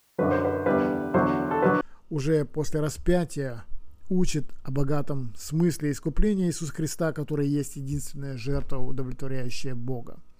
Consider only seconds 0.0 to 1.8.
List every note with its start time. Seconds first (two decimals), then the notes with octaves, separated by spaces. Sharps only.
0.18 F#2 D3 F#3 B4
0.31 C5
0.45 B4
0.66 E2 D3 G3 B4
1.14 E2 D3 F#3 C5
1.51 A4
1.62 D3 F#3 B4